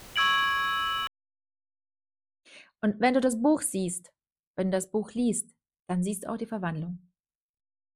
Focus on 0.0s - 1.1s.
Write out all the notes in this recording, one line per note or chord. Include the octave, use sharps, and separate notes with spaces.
C#6 E6 G#6 D7 F#7